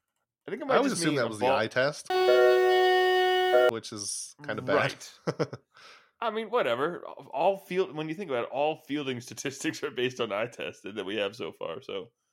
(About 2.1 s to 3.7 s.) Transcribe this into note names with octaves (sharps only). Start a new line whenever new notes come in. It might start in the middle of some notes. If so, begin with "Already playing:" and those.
Already playing: F#4
B4 D#5
B4 D#5